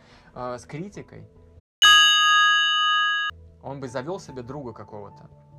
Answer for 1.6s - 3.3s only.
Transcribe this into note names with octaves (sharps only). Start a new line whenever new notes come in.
D#6 G#6 F#7